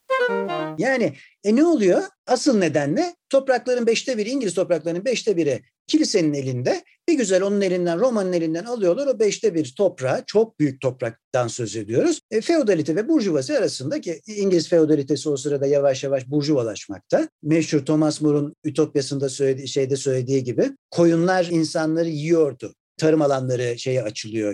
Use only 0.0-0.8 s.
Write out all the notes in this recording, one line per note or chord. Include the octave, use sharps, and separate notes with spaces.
C5
B4
G3 A#4
D#3 F4
D#4